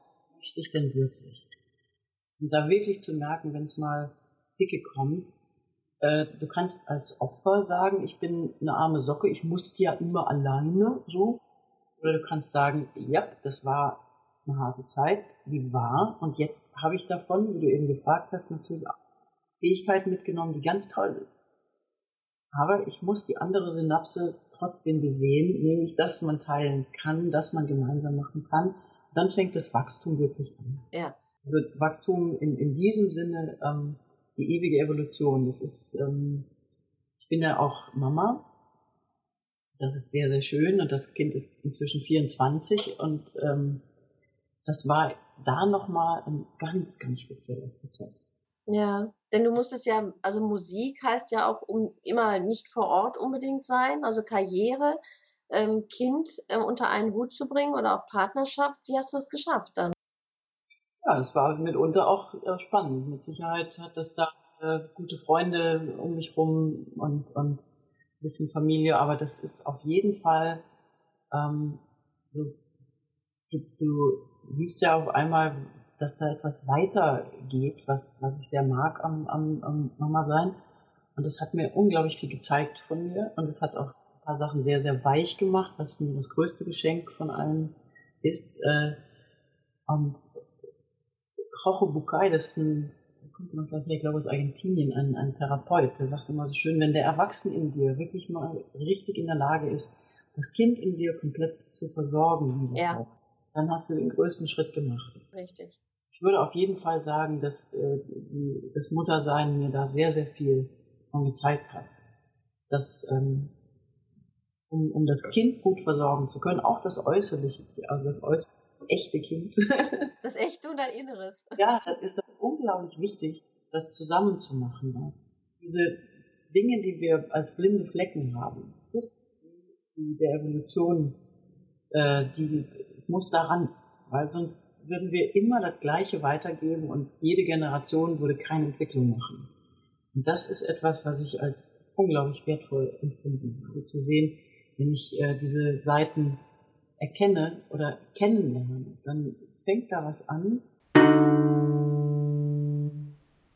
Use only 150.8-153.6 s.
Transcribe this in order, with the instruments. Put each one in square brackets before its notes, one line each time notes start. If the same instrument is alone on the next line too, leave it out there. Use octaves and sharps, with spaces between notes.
[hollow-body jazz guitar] D3 D#4 F#4